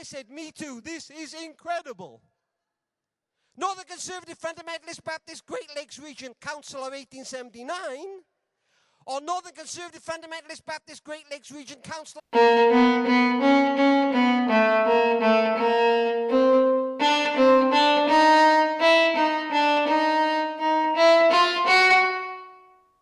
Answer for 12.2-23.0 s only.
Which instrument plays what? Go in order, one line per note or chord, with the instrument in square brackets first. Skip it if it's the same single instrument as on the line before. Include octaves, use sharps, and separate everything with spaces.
[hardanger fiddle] A#3
B3
B3
C#4
C#4
B3
A3
A#3
A3
A#3
C4
D4
C4
D4
D#4
E4
D#4
D4
D#4
D#4
E4
F4
F#4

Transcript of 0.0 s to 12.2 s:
said, Me too. This is incredible. Northern Conservative Fundamentalist Baptist Great Lakes Region Council of 1879 or Northern Conservative Fundamentalist Baptist Great Lakes Region Council